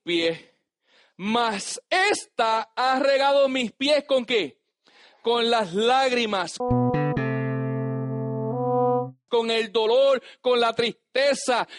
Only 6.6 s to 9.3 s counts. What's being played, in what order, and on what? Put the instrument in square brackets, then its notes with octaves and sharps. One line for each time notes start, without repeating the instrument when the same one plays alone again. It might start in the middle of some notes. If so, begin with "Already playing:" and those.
Already playing: [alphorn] B3
[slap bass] B2
D3
[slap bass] C3 [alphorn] A3
[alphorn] A3
B3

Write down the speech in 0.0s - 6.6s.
pies mas esta ha regado mis pies con qué? Con las lágrimas,